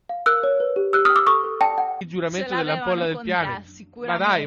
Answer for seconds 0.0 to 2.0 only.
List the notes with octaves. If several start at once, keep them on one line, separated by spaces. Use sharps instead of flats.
F5
A#4 E6 F#6
C#5
B4
G4
G4 E6 F#6
G5 D#6 F6
D6 E6
A4 C#6 D#6
A4
D5 G5 A5
F#5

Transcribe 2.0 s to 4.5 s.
il giuramento dell'ampolla del piano. te, Ma dai,